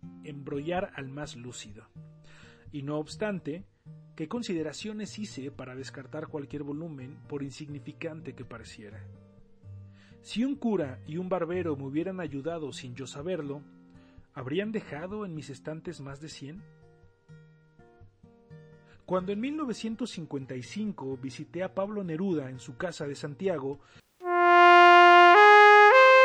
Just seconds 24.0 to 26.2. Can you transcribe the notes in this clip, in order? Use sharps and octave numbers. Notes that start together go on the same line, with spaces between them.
F4
G#4
C5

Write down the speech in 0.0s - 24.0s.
embrollar al más lúcido. Y no obstante, ¿qué consideraciones hice para descartar cualquier volumen por insignificante que pareciera? Si un cura y un barbero me hubieran ayudado sin yo saberlo, ¿habrían dejado en mis estantes más de cien? Cuando en 1955 visité a Pablo Neruda en su casa de Santiago,